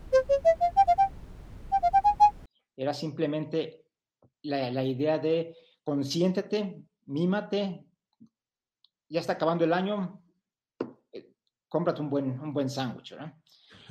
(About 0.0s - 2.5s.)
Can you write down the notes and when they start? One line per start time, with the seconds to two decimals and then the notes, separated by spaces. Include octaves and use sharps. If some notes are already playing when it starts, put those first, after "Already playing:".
0.13 C5
0.29 C#5
0.45 E5
0.61 F5
0.77 G5
0.87 F5
0.98 G5
1.72 G5
1.82 F5
1.93 G5
2.04 G#5
2.20 G#5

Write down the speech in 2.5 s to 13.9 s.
Era simplemente la, idea de consiéntete, mímate, ya está acabando el año, eh, cómprate un buen, un buen sándwich, ¿verdad?